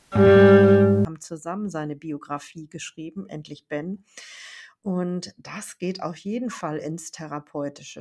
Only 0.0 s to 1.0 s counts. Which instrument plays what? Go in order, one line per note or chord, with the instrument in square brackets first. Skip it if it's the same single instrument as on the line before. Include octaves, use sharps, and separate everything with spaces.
[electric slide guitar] G#2 [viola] G3
[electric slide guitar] G2
G#2